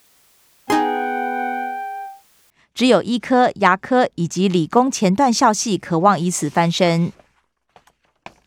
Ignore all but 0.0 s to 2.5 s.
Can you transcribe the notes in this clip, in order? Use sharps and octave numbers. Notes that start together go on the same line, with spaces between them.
B3 D#4 G#4 F#5 G5 C6